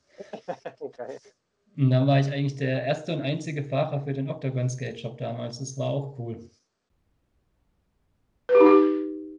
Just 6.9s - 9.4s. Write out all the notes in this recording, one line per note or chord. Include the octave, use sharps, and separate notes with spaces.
B4
G4
D#4
G4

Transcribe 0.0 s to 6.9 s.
okay. Und dann war ich eigentlich der erste und einzige Fahrer für den Octagon Skate Shop damals. Das war auch cool.